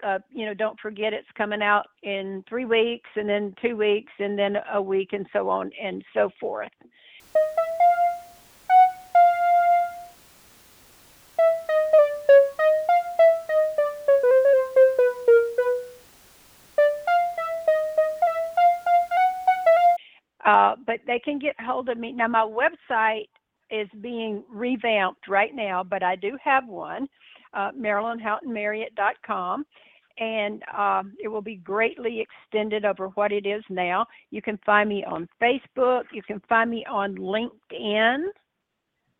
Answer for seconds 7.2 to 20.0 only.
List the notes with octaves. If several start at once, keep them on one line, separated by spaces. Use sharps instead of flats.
D#5
E5
F5
F#5
F5
E5
D#5
D#5
D5
C#5
D#5
F5
E5
D#5
D5
C#5
B4
C5
C#5
C5
C5
B4
A#4
B4
D5
F5
E5
D#5
D#5
F5
E5
F5
F5
F5
F#5
F#5
E5
F5